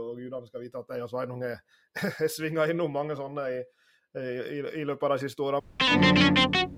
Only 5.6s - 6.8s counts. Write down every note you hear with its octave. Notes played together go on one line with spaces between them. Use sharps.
C4
F#2 D3 F3 A#3 B3 D4
C4
C4
C#4
C4
F#4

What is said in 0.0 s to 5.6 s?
Og gudene skal vite at jeg og Sveinung er svinga innom mange sånne i, i, i, løpet av de siste åra.